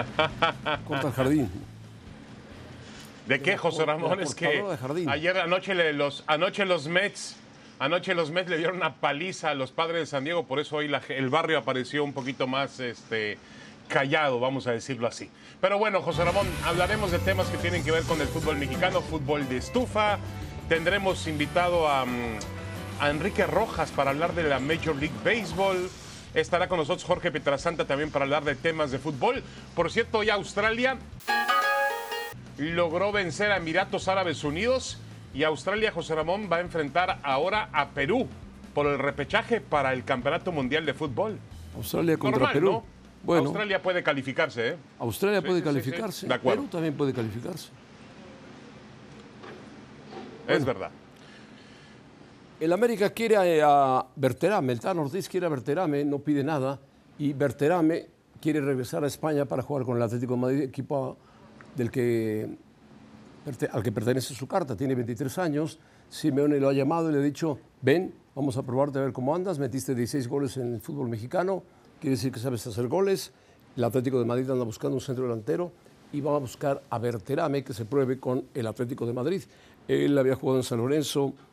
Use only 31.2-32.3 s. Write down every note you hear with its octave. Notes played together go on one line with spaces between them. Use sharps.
A#3 F#4 G#5
C#4 F#5 C#6 D#6
C#5 G#5
A#4
A#4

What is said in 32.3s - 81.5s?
logró vencer a Emiratos Árabes Unidos y Australia, José Ramón, va a enfrentar ahora a Perú por el repechaje para el Campeonato Mundial de Fútbol. Australia contra Normal, Perú. ¿no? Bueno, Australia puede calificarse, ¿eh? Australia Sí, puede sí, sí, sí. calificarse. De. Perú también puede calificarse. Es verdad. El América quiere a, a Berterame, el Tan Ortiz quiere a Berterame, no pide nada, y Berterame quiere regresar a España para jugar con el Atlético de Madrid, equipo del que, al que pertenece su carta, tiene 23 años, Simeone lo ha llamado y le ha dicho, ven, vamos a probarte a ver cómo andas, metiste 16 goles en el fútbol mexicano, quiere decir que sabes hacer goles, el Atlético de Madrid anda buscando un centro delantero y va a buscar a Berterame que se pruebe con el Atlético de Madrid. Él había jugado en San Lorenzo,